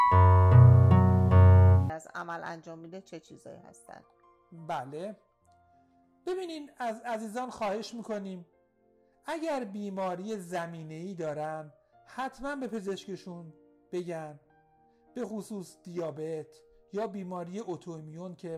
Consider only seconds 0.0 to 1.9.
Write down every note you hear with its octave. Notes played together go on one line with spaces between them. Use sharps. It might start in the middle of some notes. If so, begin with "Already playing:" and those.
Already playing: B5 C#6
F#2
B2
F#3
F#2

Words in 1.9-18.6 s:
از عمل انجام میده چه چیزایی هستند بله. ببینین از عزیزان خواهش می‌کنیم اگر بیماری زمینه ای دارن حتما به پزشکشون بگن به خصوص دیابت یا بیماری اتومیون که